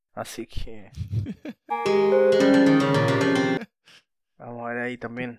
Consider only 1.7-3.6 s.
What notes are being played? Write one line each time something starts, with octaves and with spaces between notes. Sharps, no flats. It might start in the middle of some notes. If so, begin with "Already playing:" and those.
Already playing: A#3 G#5
G#3 G4
C5
G#3
G3 C#4
F3
D#3 G#4
C#3
A#2 C#4
C3
F3 C#5
C4